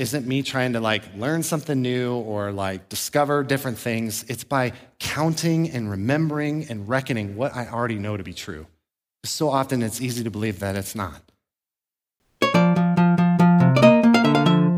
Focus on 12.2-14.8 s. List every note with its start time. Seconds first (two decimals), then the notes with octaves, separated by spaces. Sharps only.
12.42 C#5
12.54 F3 D5
12.76 F3
12.97 F3
13.18 F3
13.39 F3
13.60 C3
13.76 D5
13.82 A#3 D#5
14.03 A#3
14.14 F5
14.24 D3 E5
14.35 F5
14.46 F3 E5